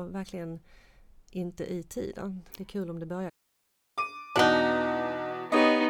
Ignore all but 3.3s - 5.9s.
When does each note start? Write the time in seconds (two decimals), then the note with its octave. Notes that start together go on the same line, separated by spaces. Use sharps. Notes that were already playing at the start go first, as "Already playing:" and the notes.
3.98 D6 D#7
4.36 E2 B2 D4 D#4 F#5
5.52 B3 D#4 G4 C#5 D#5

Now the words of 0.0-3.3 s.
verkligen inte i tiden. Det är kul om det börjar